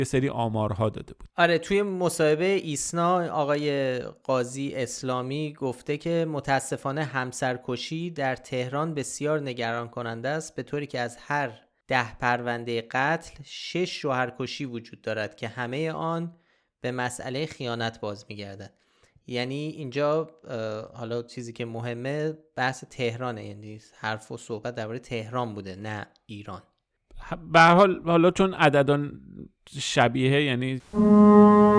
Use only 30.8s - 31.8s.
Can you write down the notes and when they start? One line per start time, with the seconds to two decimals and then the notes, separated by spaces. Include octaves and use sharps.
30.98 G#3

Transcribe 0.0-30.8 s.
سری آمارها داده بود. آره توی مصاحبه ایسنا آقای قاضی اسلامی گفته که متاسفانه همسرکشی در تهران بسیار نگران کننده است به طوری که از هر ده پرونده قتل شش شوهرکشی وجود دارد که همه آن به مسئله خیانت باز میگردد. یعنی اینجا حالا چیزی که مهمه بحث تهرانه یعنی حرف و صحبت درباره تهران بوده نه ایران. به حال حالا چون عددان شبیه یعنی